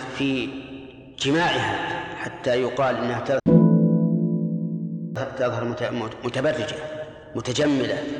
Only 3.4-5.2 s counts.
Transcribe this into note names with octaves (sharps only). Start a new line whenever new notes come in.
E3 F3 A3 C4 D4 B4